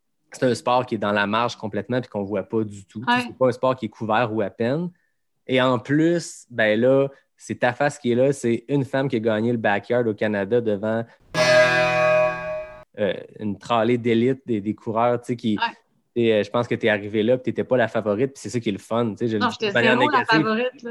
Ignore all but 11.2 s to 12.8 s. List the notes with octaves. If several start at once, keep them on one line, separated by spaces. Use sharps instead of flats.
B2 E3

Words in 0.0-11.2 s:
c'est un sport qui est dans la marge complètement et qu'on ne voit pas du tout. C'est pas un sport qui est couvert ou à peine. Et en plus, ben là, c'est ta face qui est là. C'est une femme qui a gagné le backyard au Canada devant